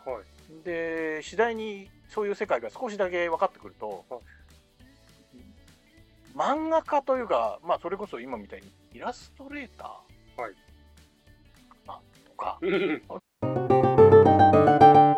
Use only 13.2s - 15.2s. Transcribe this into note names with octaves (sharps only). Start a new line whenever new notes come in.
C3 D#4
F#4
C3 G4
G4
G2 A4
A4
D#4 G5
G5
D3 D#5
F#5
D3 G5
G5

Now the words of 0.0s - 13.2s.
はい。で、次第にそういう世界が少しだけ分かってくると、はい漫画家というか、まあそれこそ今みたいにイラストレーター、はい。あとか、うん。